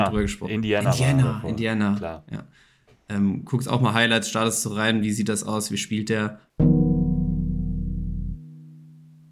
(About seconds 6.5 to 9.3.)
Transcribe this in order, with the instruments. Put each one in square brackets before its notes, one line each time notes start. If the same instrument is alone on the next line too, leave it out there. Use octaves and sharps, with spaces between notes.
[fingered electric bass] E1 F3 F#3 [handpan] D#3 B3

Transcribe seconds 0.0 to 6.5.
ja drüber gesprochen. Indiana Indiana. Indiana. Klar. Ja. Ähm, guckst auch mal Highlights, startest so rein, wie sieht das aus, wie spielt der?